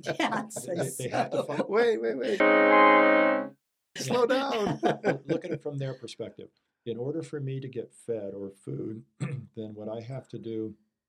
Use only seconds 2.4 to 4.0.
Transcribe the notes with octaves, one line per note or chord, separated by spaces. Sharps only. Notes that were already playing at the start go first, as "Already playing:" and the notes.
Already playing: C#3 G#3 C4 D#4
G#5 C6